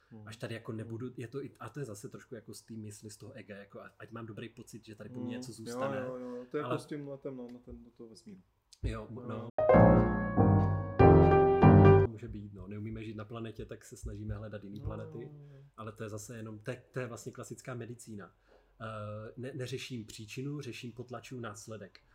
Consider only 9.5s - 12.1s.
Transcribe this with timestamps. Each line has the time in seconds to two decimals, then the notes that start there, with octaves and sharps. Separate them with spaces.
9.58 D#5
9.69 C5
9.73 A#1 G#2 F3 C#5
10.36 G#1 G2 D#3
10.99 F1 F2 D#3 G4
11.31 G4
11.62 G1 G2 D#3 G4
11.85 G4